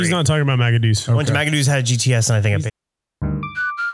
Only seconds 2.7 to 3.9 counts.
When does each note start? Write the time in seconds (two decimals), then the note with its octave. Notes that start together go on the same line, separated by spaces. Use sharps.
3.22 D2 G2 D#3
3.43 D6
3.56 F#6
3.78 F6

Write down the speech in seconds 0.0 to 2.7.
He's not talking about McAdoo's. I went to Okay. McAdoo's had a GTS, and I think I He's paid.